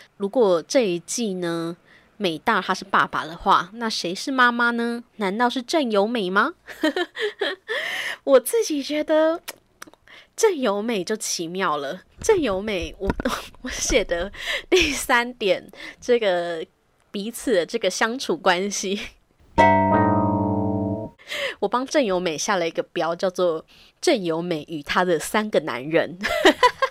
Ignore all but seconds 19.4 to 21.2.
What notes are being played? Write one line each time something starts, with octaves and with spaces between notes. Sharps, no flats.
G2 C5 E5 F#5 A#5
A2 D#4